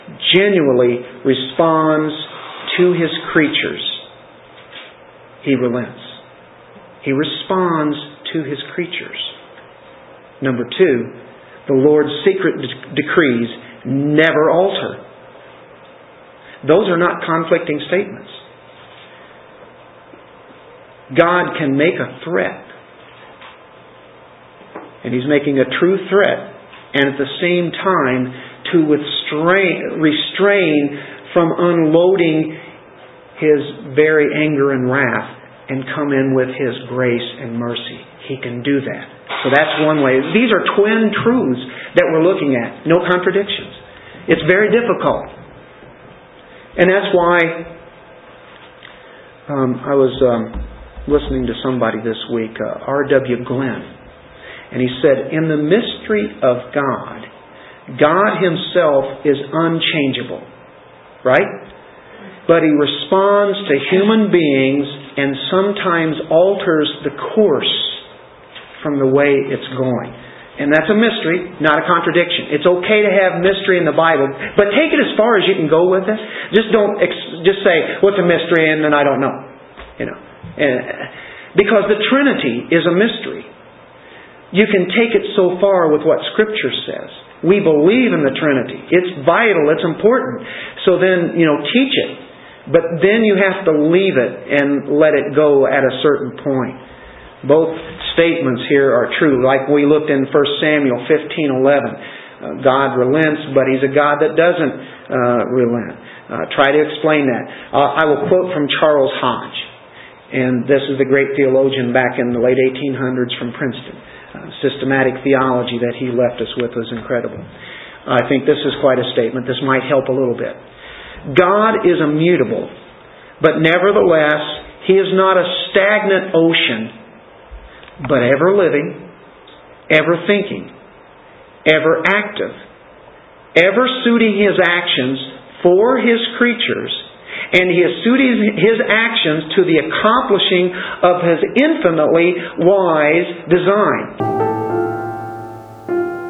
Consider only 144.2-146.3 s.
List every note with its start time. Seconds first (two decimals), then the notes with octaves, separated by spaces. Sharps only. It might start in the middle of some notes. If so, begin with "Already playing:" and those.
Already playing: A#1 A2 E3 A3 G4
144.40 A4
144.70 F4
145.89 F4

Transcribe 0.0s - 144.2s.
genuinely responds to his creatures. He relents. He responds to his creatures. Number two, the Lord's secret de- decrees never alter. Those are not conflicting statements. God can make a threat, and He's making a true threat, and at the same time to restrain, restrain from unloading His very anger and wrath and come in with His grace and mercy. He can do that. So that's one way. These are twin truths that we're looking at. No contradictions. It's very difficult. And that's why um, I was um, listening to somebody this week, uh, R.W. Glenn, and he said, In the mystery of God, God Himself is unchangeable, right? But He responds to human beings and sometimes alters the course from the way it's going. And that's a mystery, not a contradiction. It's okay to have mystery in the Bible, but take it as far as you can go with it. Just don't just say, what's a mystery and then I don't know. You know, because the Trinity is a mystery. You can take it so far with what Scripture says. We believe in the Trinity. It's vital. It's important. So then, you know, teach it. But then you have to leave it and let it go at a certain point. Both statements here are true. Like we looked in 1 Samuel 15:11, uh, God relents, but He's a God that doesn't uh, relent. Uh, try to explain that. Uh, I will quote from Charles Hodge, and this is the great theologian back in the late 1800s from Princeton. Uh, systematic theology that he left us with was incredible. I think this is quite a statement. This might help a little bit. God is immutable, but nevertheless, He is not a stagnant ocean, but ever living, ever thinking, ever active, ever suiting His actions for His creatures, and He is suiting His actions to the accomplishing of His infinitely wise design.